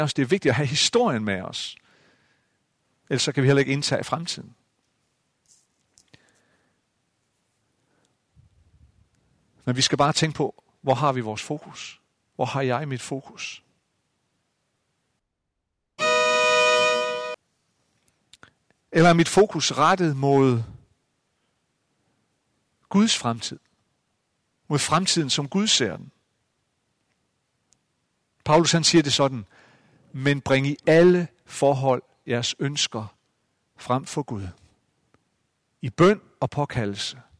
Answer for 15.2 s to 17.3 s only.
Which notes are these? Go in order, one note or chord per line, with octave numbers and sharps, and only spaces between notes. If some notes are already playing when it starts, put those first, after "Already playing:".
B4 D#5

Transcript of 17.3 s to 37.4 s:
Eller er mit fokus rettet mod Guds fremtid? Mod fremtiden, som Gud ser den? Paulus han siger det sådan, men bring i alle forhold jeres ønsker frem for Gud. I bøn og påkaldelse